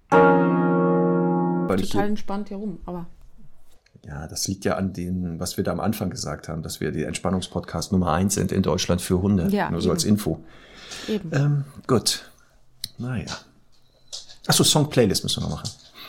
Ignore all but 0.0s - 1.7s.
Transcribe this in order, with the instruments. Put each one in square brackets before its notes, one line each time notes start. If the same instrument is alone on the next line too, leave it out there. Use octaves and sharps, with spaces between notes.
[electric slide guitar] D#3 F3 C4 [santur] C#4 A#4 D#5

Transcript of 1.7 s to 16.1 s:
Hund liegt weil total entspannt hier rum, aber ja, das liegt ja an dem, was wir da am Anfang gesagt haben, dass wir die Entspannungspodcast Nummer eins sind in Deutschland für Hunde. Ja, Nur so eben. als Info. Eben. Ähm, gut. Naja. Achso, Song-Playlist müssen wir noch machen.